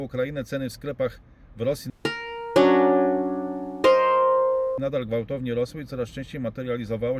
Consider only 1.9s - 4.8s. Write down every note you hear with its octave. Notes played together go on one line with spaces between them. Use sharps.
A#4
F#3 C#4 D4
A#4 C5 D#5